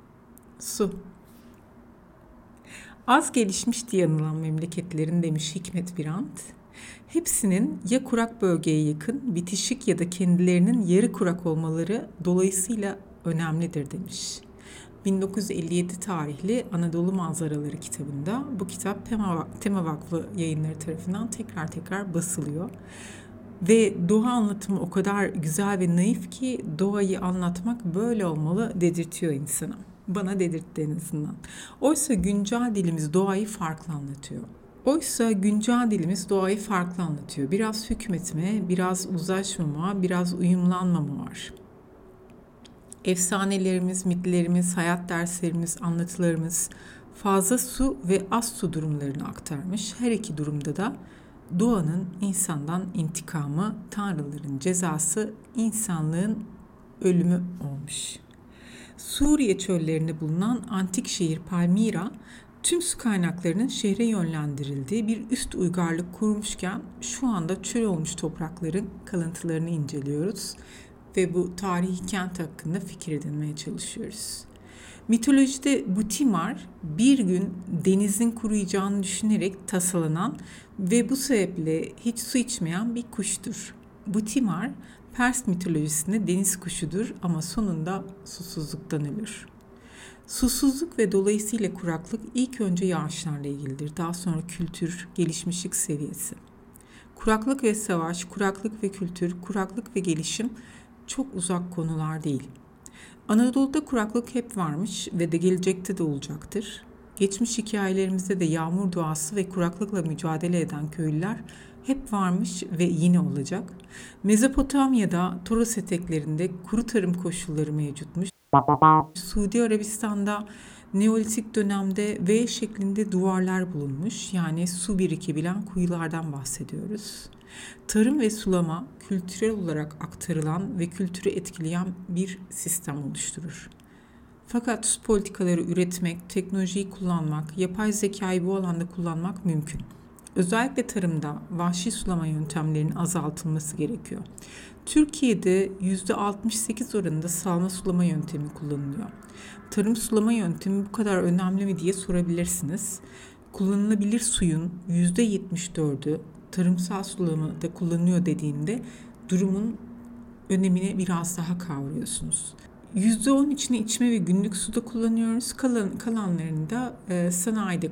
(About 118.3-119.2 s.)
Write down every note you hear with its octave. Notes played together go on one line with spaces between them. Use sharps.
C#3
D3
D#3